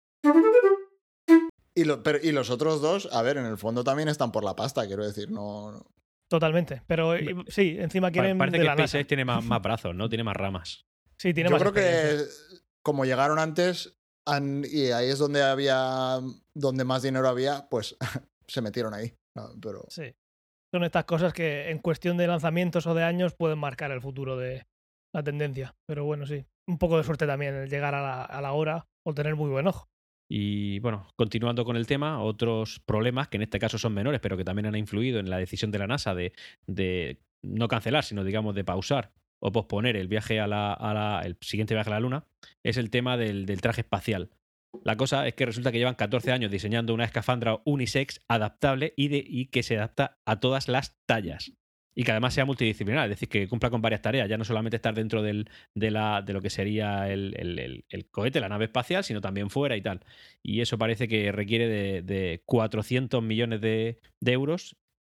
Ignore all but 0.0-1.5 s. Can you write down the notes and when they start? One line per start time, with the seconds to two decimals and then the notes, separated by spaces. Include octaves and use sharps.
0.24 D4
0.34 E4
0.42 A4
0.52 B4
0.62 G4
1.28 E4